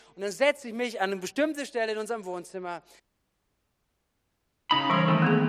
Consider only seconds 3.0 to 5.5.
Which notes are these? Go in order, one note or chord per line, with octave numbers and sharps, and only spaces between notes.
C#3 D#4 B5
E3 G3 C#4 A#4 C6
D#3 A3 C4
A#3 B3 G#4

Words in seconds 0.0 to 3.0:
und dann setze ich mich an eine bestimmte Stelle in unserem Wohnzimmer